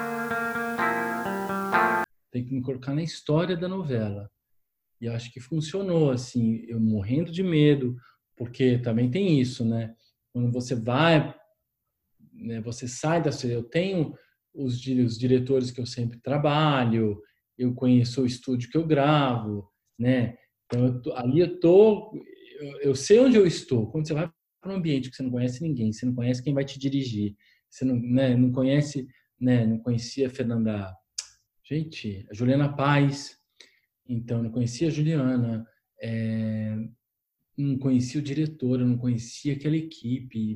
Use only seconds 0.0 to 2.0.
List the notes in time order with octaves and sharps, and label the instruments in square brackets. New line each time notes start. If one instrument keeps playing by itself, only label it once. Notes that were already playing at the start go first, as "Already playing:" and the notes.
Already playing: [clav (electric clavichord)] D3 A3 D4 [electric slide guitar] A#3
[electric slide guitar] A#3
A#3
[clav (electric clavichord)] C3 F3 C4 E4 [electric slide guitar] A#3
[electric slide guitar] G3
G3
[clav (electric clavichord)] A2 F3 A3 C4 [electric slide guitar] A#3